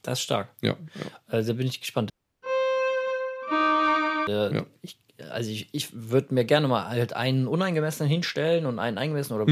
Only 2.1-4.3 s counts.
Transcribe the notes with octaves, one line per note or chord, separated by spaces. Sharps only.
C5
D#4 D6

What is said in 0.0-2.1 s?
Das ist stark. Ja. ja. Also bin ich gespannt.